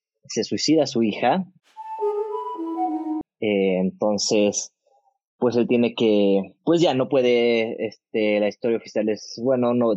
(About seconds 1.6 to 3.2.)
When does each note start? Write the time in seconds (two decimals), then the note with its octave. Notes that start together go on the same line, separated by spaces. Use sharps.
1.79 A5
2.00 G#4
2.16 A4
2.31 B5
2.44 B5
2.56 E4
2.76 F#5
2.88 D#4